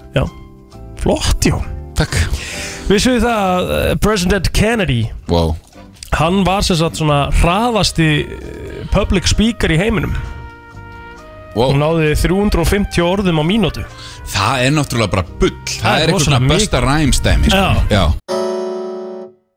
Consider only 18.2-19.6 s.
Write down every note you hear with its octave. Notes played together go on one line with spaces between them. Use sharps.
F#3 G3 A3 D#6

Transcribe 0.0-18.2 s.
Já, flott já takk. Vissuðu það að uh, President Kennedy Wow hann var sem sagt svona hraðasti uh, public speaker í heiminum Wow, hún náði 350 orðum á mínútu. Það er náttúrulega bara bull. Það, Það er er eitthvað svona besta ræmstæmi sko.